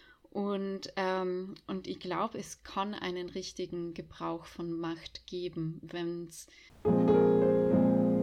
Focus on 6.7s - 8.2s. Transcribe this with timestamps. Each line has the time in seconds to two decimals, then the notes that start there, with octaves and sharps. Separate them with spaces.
6.85 A#2 F3 G#3 C4 G#4
7.08 G#4
7.14 A#4
7.42 C5
7.70 A#2 F3 G#3 C4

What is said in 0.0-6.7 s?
Und, ähm, und ich glaube, es kann einen richtigen Gebrauch von Macht geben, wenn es